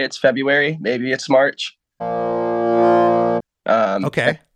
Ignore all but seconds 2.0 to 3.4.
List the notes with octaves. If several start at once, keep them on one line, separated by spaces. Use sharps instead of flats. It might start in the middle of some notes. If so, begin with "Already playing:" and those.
Already playing: A#2 F3 A#3
F4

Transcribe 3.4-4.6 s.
Um, okay.